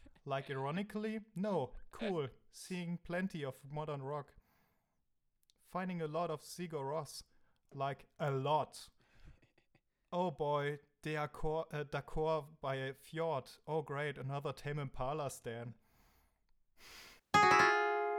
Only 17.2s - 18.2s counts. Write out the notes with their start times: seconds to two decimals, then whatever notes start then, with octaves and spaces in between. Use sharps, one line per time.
17.34 G#4
17.42 F#4
17.51 E4
17.59 F4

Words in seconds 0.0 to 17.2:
like ironically? No. Cool. Seeing plenty of modern rock. Finding a lot of Sigur Ross. Like a lot. Oh boy, D'accord uh, D'accord by Fjord. Oh great, another Tame Impala stan.